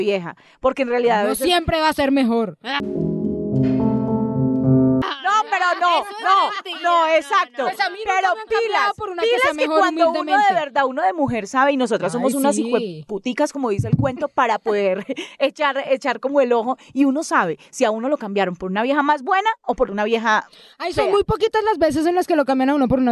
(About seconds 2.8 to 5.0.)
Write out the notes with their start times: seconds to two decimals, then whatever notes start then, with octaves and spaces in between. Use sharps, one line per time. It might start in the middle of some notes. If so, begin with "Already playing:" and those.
Already playing: G#3 C#4 F#4
2.95 E3
3.24 G#3
3.52 C3
3.80 A3
4.08 A3
4.35 C3
4.64 C3